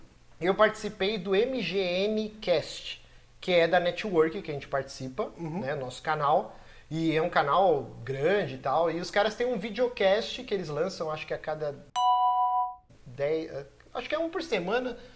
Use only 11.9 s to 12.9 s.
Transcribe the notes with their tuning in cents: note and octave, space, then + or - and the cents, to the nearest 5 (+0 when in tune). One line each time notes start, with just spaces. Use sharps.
F#5 +0 B5 +0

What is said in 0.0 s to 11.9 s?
Eu participei do MGN Cast, que é da Network que a gente participa, né, nosso canal. E é um canal grande e tal. E os caras têm um videocast que eles lançam, acho que a cada